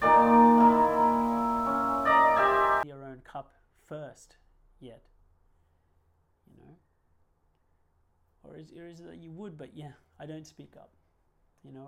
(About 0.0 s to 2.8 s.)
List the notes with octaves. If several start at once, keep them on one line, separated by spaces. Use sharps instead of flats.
A#2 D#3 D5
A#3 E4
C#4
D5 D#5 A#5
G4 C5 E5 G#5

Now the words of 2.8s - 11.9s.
your own cup first yet. You know? Or is, or is it that you would, but yeah, I don't speak up? You know,